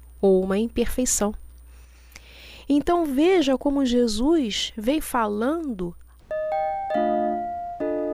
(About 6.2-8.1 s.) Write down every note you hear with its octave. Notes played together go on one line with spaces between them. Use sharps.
D#5
G5
D#5
A3 D4 F4 F5
D4 F4 A4 D#5